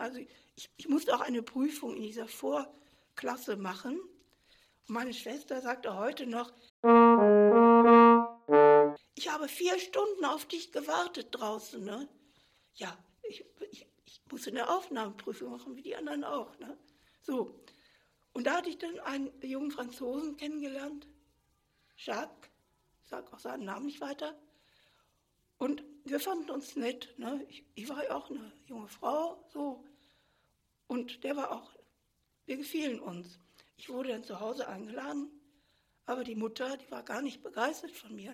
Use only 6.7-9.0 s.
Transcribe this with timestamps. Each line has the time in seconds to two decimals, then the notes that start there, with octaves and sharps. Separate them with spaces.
6.84 A#3
7.18 G#3
7.51 A#3
7.84 A#3
8.50 D3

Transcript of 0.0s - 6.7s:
Also ich, ich musste auch eine Prüfung in dieser Vorklasse machen. Und meine Schwester sagte heute noch,